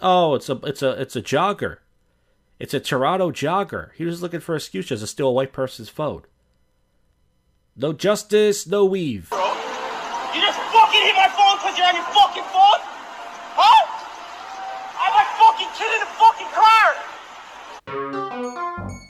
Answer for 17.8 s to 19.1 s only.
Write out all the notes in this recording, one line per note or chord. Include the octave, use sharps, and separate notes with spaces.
C#3
G4
B3
C#7
F4
G1
C#7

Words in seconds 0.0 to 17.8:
Oh, it's a it's a it's a jogger. It's a Toronto jogger. He was looking for excuses to steal a white person's phone. No justice, no weave. Bro, you just fucking hit my phone because you're on your fucking phone? Huh? I have my fucking kid in the fucking car.